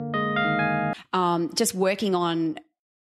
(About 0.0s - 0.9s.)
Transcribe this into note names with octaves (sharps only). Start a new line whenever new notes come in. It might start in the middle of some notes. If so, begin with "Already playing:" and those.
Already playing: D3 A#3
G#3 D#5
F5
D#3
G#5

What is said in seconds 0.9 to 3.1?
um, just working on